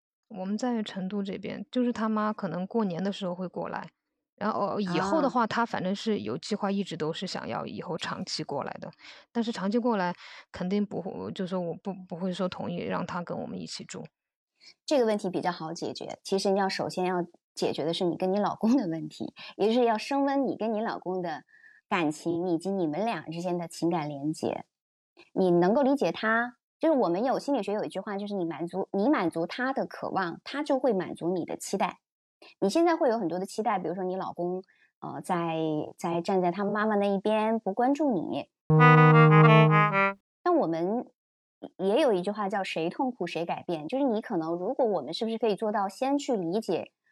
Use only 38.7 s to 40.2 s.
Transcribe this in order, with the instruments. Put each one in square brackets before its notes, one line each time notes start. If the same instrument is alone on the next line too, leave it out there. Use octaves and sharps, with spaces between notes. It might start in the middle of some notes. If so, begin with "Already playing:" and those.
Already playing: [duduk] D#3
[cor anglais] B3
B3
A#3
G#3
A#3
A3
G#3
G3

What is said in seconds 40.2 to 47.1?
但我们也有一句话叫“谁痛苦谁改变”，就是你可能如果我们是不是可以做到先去理解